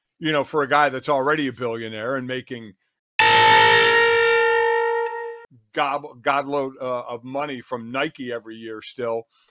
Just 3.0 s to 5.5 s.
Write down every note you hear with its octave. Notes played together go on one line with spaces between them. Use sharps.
A#4 A5